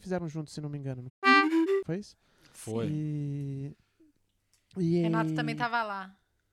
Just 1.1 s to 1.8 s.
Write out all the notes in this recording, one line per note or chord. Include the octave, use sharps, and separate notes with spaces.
C4 G4
D4
D#4
E4
G4